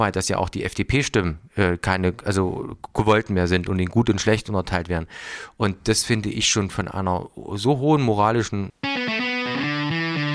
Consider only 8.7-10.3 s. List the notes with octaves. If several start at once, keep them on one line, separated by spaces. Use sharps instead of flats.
C#4
B3
A3
B3
B2
C#3
D3
E3
D3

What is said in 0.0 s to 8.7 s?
weit, dass ja auch die FDP-Stimmen äh, keine, also gewollt mehr sind und in gut und schlecht unterteilt werden. Und das finde ich schon von einer so hohen moralischen